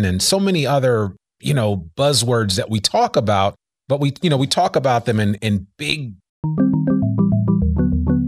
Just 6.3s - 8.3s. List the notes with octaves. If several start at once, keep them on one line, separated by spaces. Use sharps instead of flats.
D#3
G3 C4
D#3
G3 C4
A2
E3 G3
A2
E3 G3
D#2
D3 F#3 B3
D#2
D3 F#3 B3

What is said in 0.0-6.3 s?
and so many other, you know, buzzwords that we talk about but we you know we talk about them in in big